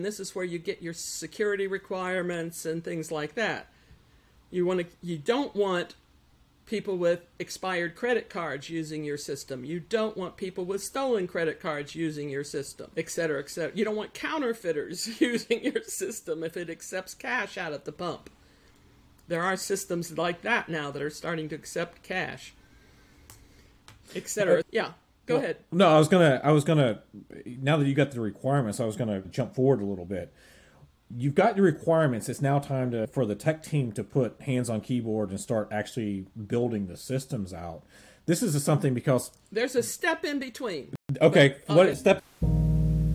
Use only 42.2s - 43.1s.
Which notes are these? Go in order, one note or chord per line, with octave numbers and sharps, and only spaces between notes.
A#1 D#3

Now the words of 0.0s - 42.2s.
this is where you get your security requirements and things like that. You want to, you don't want people with expired credit cards using your system. You don't want people with stolen credit cards using your system, et cetera, et cetera. You don't want counterfeiters using your system if it accepts cash out at the pump. There are systems like that now that are starting to accept cash, et cetera. Yeah, go ahead. No, I was gonna. I was gonna. Now that you got the requirements, I was gonna jump forward a little bit. You've got your requirements. It's now time to for the tech team to put hands on keyboard and start actually building the systems out. this is something because There's a step in between. okay, what okay. step